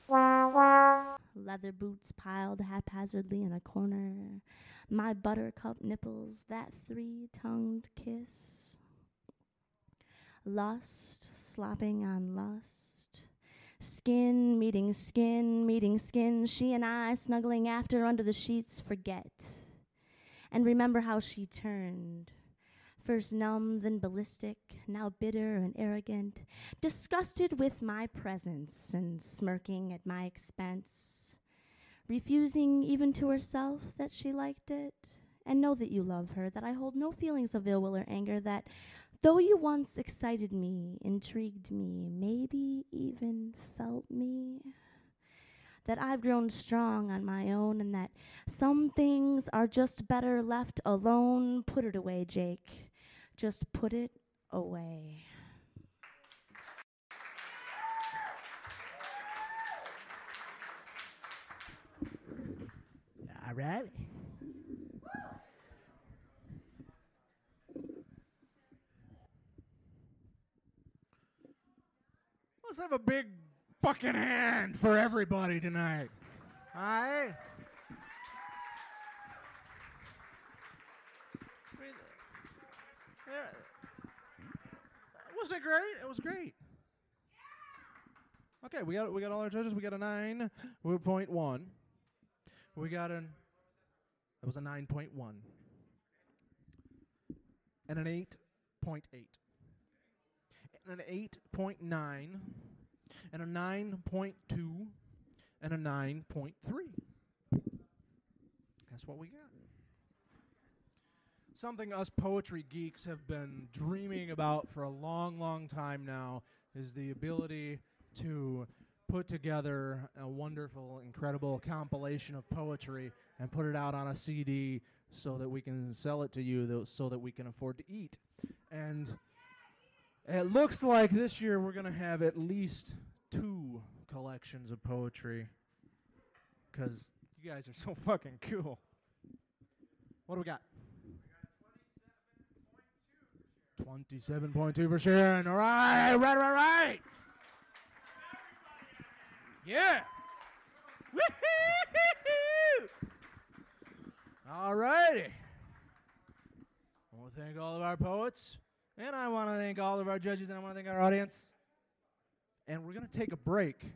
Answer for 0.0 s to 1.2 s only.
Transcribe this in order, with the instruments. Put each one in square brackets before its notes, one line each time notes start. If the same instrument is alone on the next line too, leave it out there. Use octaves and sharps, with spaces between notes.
[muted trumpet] C4
C#4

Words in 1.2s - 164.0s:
leather boots piled haphazardly in a corner, my buttercup nipples, that three tongued kiss. Lust slopping on lust. Skin meeting skin meeting skin, she and I snuggling after under the sheets, forget. And remember how she turned first numb, then ballistic, now bitter and arrogant, disgusted with my presence and smirking at my expense, refusing even to herself that she liked it. And know that you love her, that I hold no feelings of ill will or anger, that though you once excited me, intrigued me, maybe even felt me, that I've grown strong on my own, and that some things are just better left alone. Put it away, Jake. Just put it away. All right. Let's have a big fucking hand for everybody tonight. All right? I mean, yeah, wasn't it great? It was great. Okay, we got we got all our judges. We got a nine point one. We got an. It was a nine point one. And an eight point eight. And an eight point nine. And a nine point two. And a nine point three. That's what we got. Something us poetry geeks have been dreaming about for a long, long time now is the ability to put together a wonderful, incredible compilation of poetry and put it out on a CD so that we can sell it to you, so that we can afford to eat. And it looks like this year we're going to have at least two collections of poetry because you guys are so fucking cool. What do we got? 27.2 for Sharron. All right, right, right, right. Yeah. Woo-hoo-hoo-hoo. All righty. I want to thank all of our poets, and I want to thank all of our judges, and I want to thank our audience. And we're going to take a break.